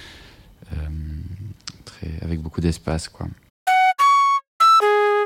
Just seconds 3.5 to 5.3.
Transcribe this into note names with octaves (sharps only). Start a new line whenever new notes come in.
F#5
C#6
E6
G#4